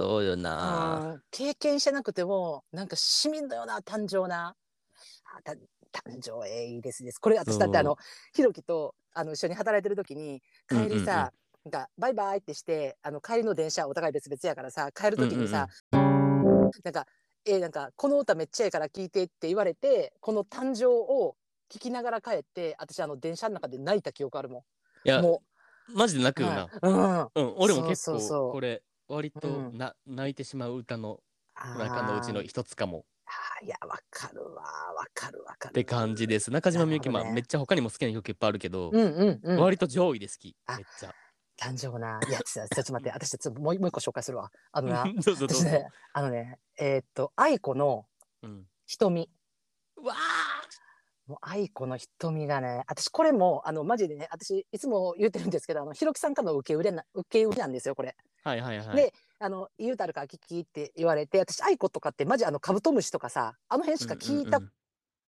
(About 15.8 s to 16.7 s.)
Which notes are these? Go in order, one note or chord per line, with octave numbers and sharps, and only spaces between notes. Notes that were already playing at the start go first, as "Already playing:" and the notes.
C#3 G3
A1 C3 G3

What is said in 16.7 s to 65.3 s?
なんかえーなんかこの歌めっちゃええから聞いてって言われてこの誕生を聞きながら帰って私あの電車の中で泣いた記憶あるもいやん。もマジで泣くう、よな、はい。うん、うん俺も結構これ割とうん。な、泣いてしまう歌の中のうちの一つかも。いやわかるわわかるわかる。って感じです。中島みゆき、まあめっちゃ他にも好きな曲いっぱいあるけど、うんうんうん。割と上位で好き。あめっちゃ誕生な。いや、ちょっと待って、 私ちょっともうもう一個紹介するわ。あのな、 どうぞどうぞ、私ね、あのね、えーっと、愛子のうん、瞳。うわもう愛子の瞳がね、私これも、あの、マジでね、私いつも言ってるんですけど、あの、ひろきさんからの受け売れな、受け売りなんですよ、これ。ーはいはいはいであの、言うたるから聞きって言われて、私、愛子とかってマジあの、カブトムシとかさ、あの辺しか聞いた、うんうん